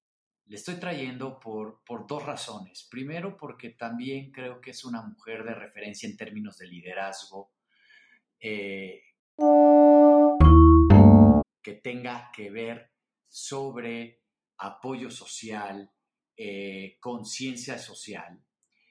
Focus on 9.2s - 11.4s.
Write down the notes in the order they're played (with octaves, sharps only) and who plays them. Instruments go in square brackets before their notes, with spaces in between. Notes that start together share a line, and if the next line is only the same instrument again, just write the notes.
[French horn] D4 [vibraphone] F#5
[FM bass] D#2 [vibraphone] E4 C#6
[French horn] D2 [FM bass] G2 [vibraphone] A3 A#3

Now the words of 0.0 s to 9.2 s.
Le estoy trayendo por, por dos razones. Primero, porque también creo que es una mujer de referencia en términos de liderazgo eh,